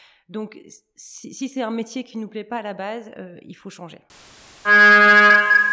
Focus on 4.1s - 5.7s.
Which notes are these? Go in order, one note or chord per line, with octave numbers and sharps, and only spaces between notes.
G#3 G#6